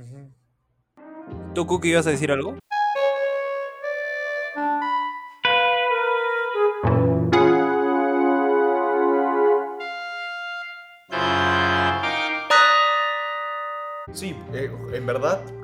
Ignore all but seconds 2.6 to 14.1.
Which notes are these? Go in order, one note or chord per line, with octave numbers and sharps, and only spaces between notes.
G#5
C#5
C#5
D5
D4
B5
B4 F5
A#4
G#4
F#2 A#2 E3
C#4 F4 G#4 F#5 B5
F5
F#2 C#3 E4 F4 C5 G6
D#4 A#4 F5 G5 D6
D5 A#5 D#6 F#6 A#6 B6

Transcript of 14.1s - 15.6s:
Sí, eh, en verdad,